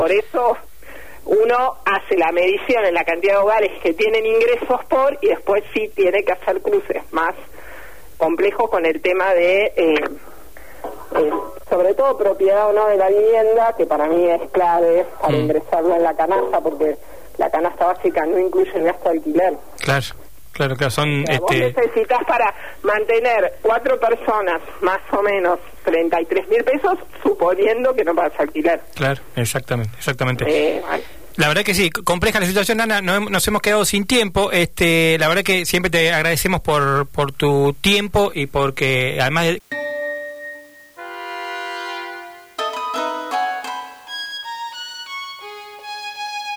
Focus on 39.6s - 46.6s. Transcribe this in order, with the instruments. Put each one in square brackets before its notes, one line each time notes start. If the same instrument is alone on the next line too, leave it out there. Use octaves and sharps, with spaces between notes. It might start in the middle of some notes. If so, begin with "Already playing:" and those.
[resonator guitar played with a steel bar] D4 [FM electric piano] A#6
[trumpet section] F4 G4 B4
[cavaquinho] A4 D#5 E5
B5 D#6
D#4 B4 E5
C#5 F#5 G#5
C5 B5
[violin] G#6
A#5
F#6
C#6
G#4
G#5
G#5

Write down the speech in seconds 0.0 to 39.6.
Por eso uno hace la medición en la cantidad de hogares que tienen ingresos por y después sí tiene que hacer cruces más complejos con el tema de, eh, eh, sobre todo propiedad o no de la vivienda, que para mí es clave para Mm. ingresarlo en la canasta, porque la canasta básica no incluye el gasto de alquiler. Claro, claro, claro, son... O sea, vos este, necesitas para mantener cuatro personas más o menos 33 mil pesos, suponiendo que no pagas alquiler. Claro, exactamente, exactamente. Eh, bueno. La verdad que sí, compleja la situación, Ana, nos hemos quedado sin tiempo. Este, la verdad que siempre te agradecemos por, por tu tiempo y porque además de-